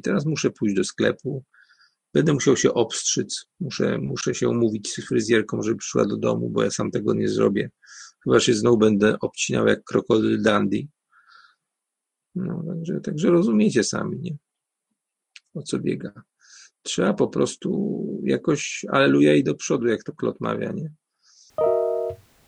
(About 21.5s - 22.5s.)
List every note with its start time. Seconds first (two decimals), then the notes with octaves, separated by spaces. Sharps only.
21.58 D#5
21.61 A#4
21.64 E5
21.66 F#4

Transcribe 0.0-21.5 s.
Teraz muszę pójść do sklepu, będę musiał się obstrzyc, muszę, muszę się umówić z fryzjerką, żeby przyszła do domu, bo ja sam tego nie zrobię. Chyba się znowu będę obcinał jak krokodyl dandy. No, także, także rozumiecie sami, nie? O co biega. Trzeba po prostu jakoś aleluja i do przodu, jak to Klot mawia, nie?